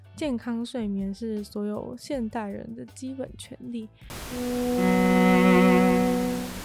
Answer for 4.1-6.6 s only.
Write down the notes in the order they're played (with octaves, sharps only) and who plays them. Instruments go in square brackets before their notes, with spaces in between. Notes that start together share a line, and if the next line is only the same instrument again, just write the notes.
[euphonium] B3
[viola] F#3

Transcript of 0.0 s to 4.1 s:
健康睡眠是所有现代人的基本权利，